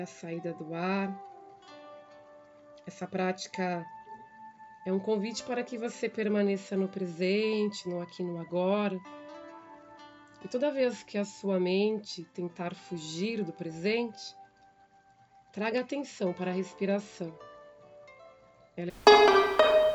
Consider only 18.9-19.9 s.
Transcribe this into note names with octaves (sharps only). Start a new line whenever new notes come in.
G#4
G4
D#5